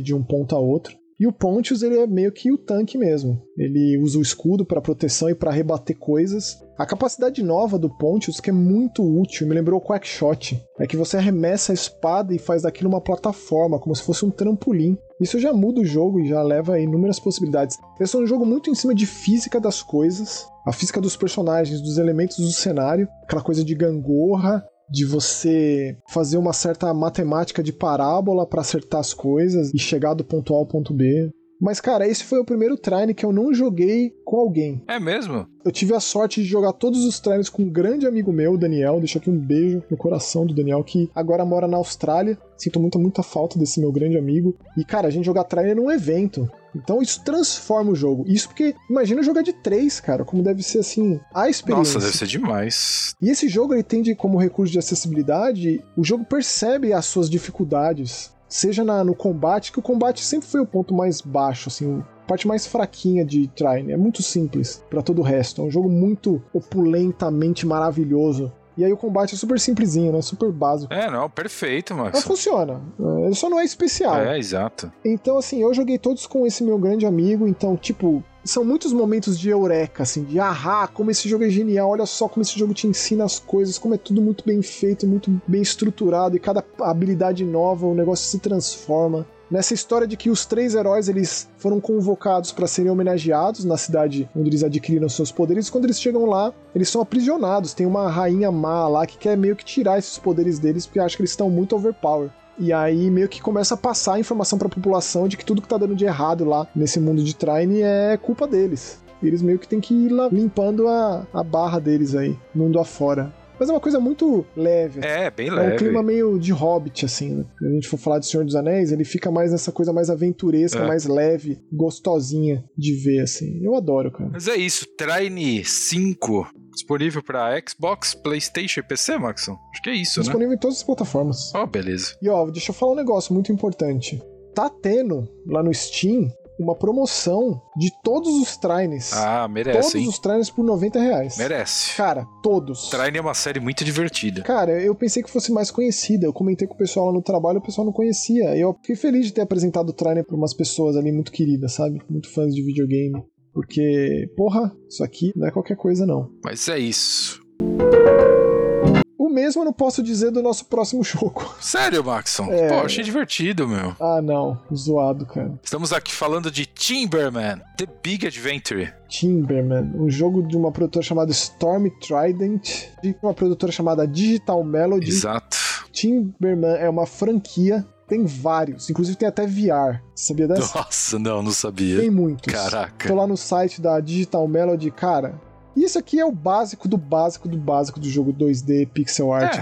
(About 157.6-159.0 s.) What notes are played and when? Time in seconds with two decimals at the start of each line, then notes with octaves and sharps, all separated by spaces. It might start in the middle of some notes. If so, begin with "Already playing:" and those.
Already playing: D3 F3 A3
157.79 B4
157.93 A#4
158.06 C#5
158.19 C5
158.82 C3 D#3 G3